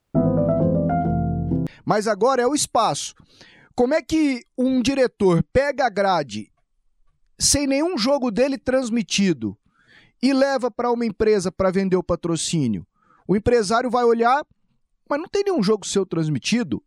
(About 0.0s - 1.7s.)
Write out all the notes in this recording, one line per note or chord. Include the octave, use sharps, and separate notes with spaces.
G#1 G#2 E3 B3 E5
C5
D5
E5
F2 E3 G#3 B3 C5
D5
F5
F1 F2 E3 A3 F5
C3 E3